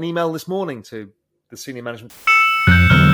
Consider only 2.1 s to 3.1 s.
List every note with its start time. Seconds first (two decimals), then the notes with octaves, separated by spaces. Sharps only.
2.27 E6 C#7 E7
2.67 F2 F#6 G6
2.90 E1 D3 F#3 F6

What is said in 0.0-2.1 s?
email this morning to the senior management